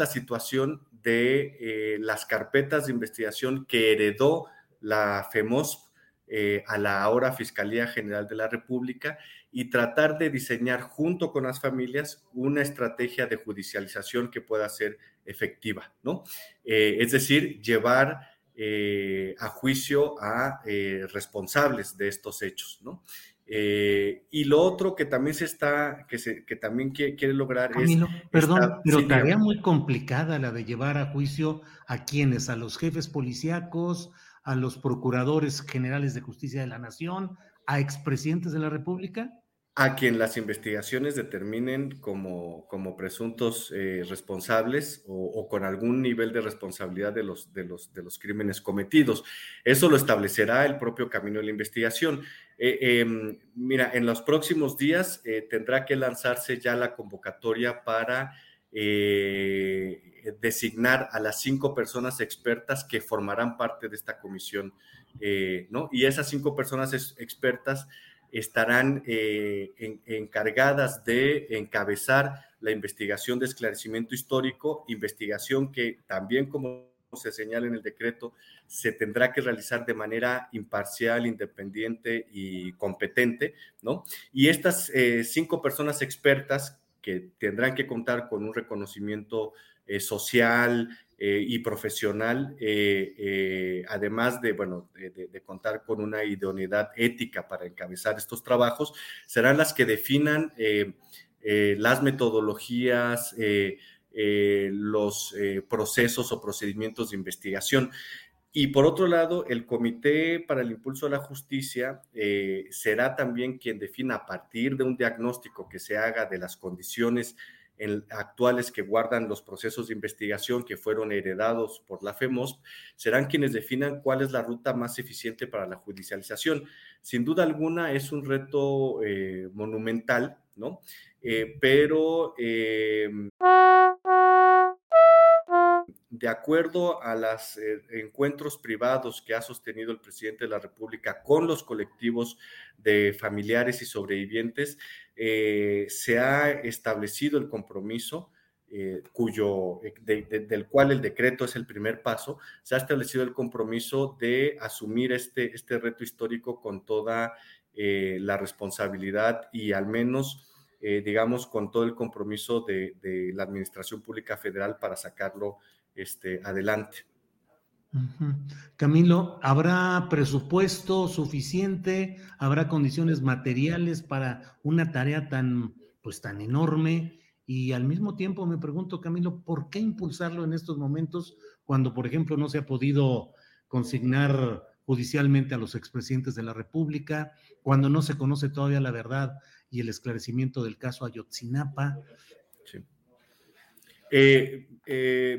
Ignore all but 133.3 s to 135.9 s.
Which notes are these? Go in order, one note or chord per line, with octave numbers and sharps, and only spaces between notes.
F#4
F#4
E5
F4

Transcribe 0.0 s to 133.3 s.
la situación de las carpetas de investigación que heredó la FEMOSP a la ahora Fiscalía General de la República y tratar de diseñar junto con las familias una estrategia de judicialización que pueda ser efectiva, ¿no? es decir, llevar eh, a juicio a eh, responsables de estos hechos, ¿no? Eh, y lo otro que también se está, que, se, que también quiere, lograr es... Perdón, pero tarea muy complicada la de llevar a juicio a quienes, a los jefes policíacos, a los procuradores generales de justicia de la nación, a expresidentes de la República a quien las investigaciones determinen como, como presuntos eh, responsables o, con algún nivel de responsabilidad de los, de, los, de los crímenes cometidos. Eso lo establecerá el propio camino de la investigación. Eh, em, mira, en los próximos días eh, tendrá que lanzarse ya la convocatoria para designar a las cinco personas expertas que formarán parte de esta comisión, ¿no? Y esas cinco personas expertas estarán eh, encargadas de encabezar la investigación de esclarecimiento histórico, investigación que también, como se señala en el decreto, se tendrá que realizar de manera imparcial, independiente y competente, ¿no? Y estas eh, cinco personas expertas que tendrán que contar con un reconocimiento eh, social, eh, y profesional, eh, además de, bueno, de, contar con una idoneidad ética para encabezar estos trabajos, serán las que definan las metodologías, los procesos o procedimientos de investigación. Y por otro lado, el Comité para el Impulso a la Justicia será también quien defina a partir de un diagnóstico que se haga de las condiciones actuales que guardan los procesos de investigación que fueron heredados por la FEMOS, serán quienes definan cuál es la ruta más eficiente para la judicialización. Sin duda alguna es un reto eh, monumental, Eh, pero eh,